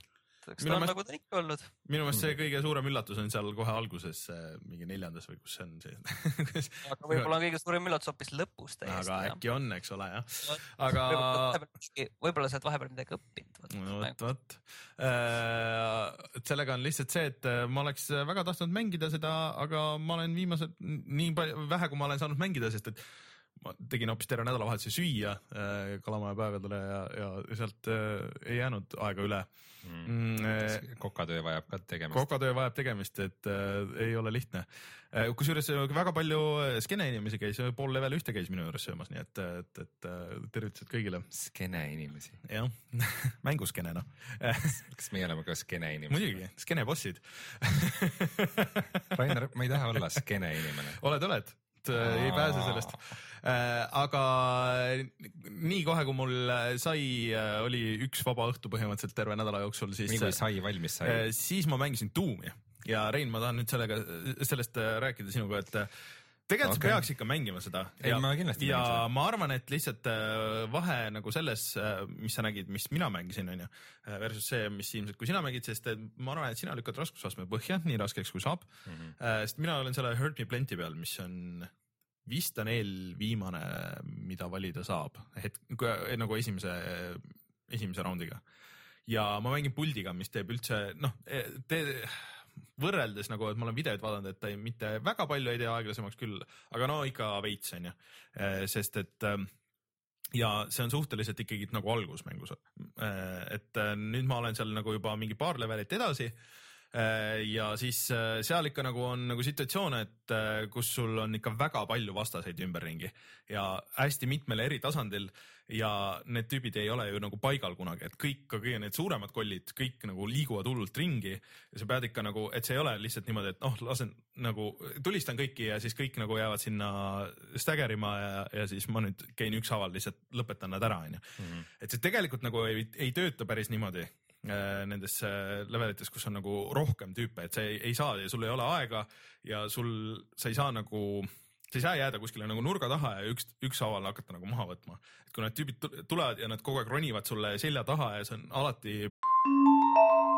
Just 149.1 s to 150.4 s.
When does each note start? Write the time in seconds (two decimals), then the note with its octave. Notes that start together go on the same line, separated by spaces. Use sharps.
149.23 C6
149.45 C#4
149.66 A5
149.82 A#5
149.96 E5
150.10 C6